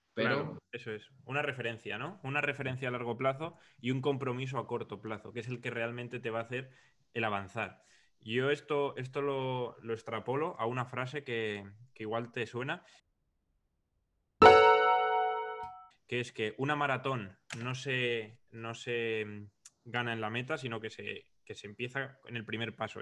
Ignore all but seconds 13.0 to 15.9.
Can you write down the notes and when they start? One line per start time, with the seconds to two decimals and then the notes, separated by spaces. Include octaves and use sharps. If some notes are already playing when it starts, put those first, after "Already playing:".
14.42 A4 B4 C#5 F#5 A#5 E6